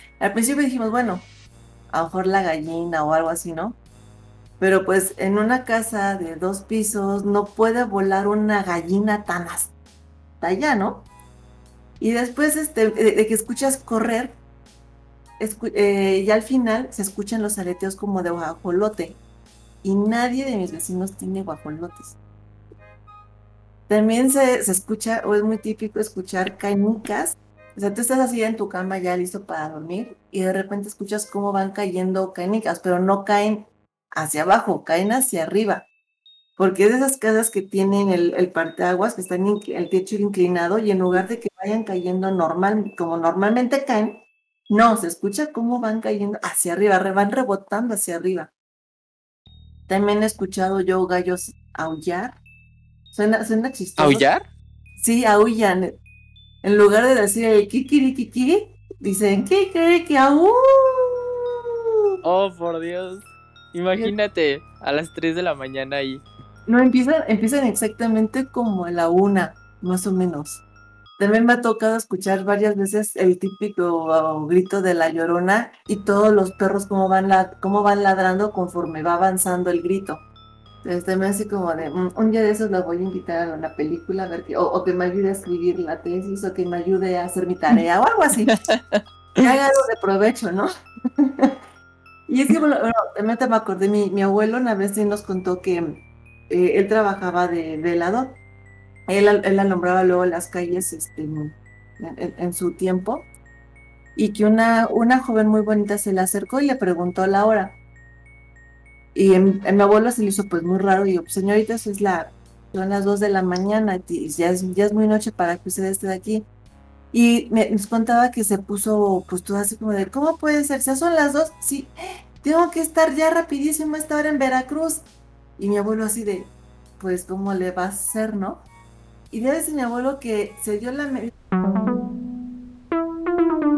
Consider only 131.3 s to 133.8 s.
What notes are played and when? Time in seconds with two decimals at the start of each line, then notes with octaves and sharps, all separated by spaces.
131.52 F#3
131.64 G3
131.75 A3
131.87 B3
132.92 E4
133.26 F4
133.38 E4
133.50 D#4
133.62 D4